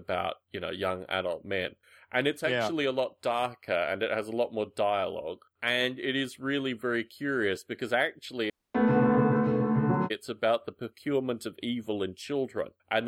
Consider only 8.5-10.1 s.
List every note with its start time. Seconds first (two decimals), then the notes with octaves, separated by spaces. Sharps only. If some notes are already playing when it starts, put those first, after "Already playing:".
8.74 A3 B3
8.88 D3 B3
9.02 A3
9.13 D3 B3
9.32 A3
9.46 D3
9.61 A3
9.75 D3
9.89 F#3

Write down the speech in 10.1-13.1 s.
it's about the procurement of evil in children. And